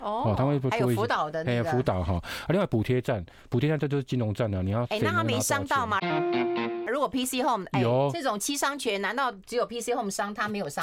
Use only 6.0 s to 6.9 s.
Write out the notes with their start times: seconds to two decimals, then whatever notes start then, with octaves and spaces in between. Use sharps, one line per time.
6.02 F3
6.09 D#3 F4
6.34 B2
6.57 A#2